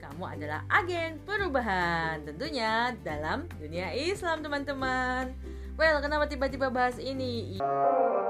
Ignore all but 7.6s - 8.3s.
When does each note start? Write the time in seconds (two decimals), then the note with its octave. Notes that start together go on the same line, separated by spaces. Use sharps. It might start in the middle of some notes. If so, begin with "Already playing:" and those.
Already playing: C#3
7.85 C4
7.98 A#3
8.10 G3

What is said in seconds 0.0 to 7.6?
Kamu adalah agen perubahan, tentunya dalam dunia Islam, teman-teman. Well, kenapa tiba-tiba bahas ini?